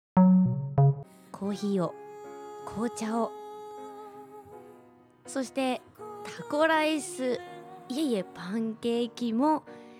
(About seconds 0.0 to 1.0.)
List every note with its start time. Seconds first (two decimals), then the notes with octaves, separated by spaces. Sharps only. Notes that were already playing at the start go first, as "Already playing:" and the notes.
0.17 F#3
0.46 B2
0.53 C#3
0.78 C#3